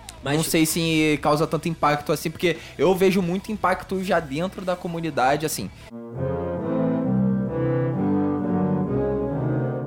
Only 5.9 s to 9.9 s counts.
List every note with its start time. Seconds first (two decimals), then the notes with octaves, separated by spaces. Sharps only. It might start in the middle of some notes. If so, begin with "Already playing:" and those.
Already playing: A#2
6.16 F2 C#3 F3
6.60 A2 E3 A3 C4
7.05 C2 A#2 G3
7.50 D2 C3 E3
7.95 G2 D3 G3 B3
8.41 G2 D3 F#3 A#3
8.85 C2 B2 G#3 C#4
9.30 D2 C3 D#3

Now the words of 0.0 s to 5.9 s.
Mas- Não sei se causa tanto impacto assim, porque eu vejo muito impacto já dentro da comunidade, assim.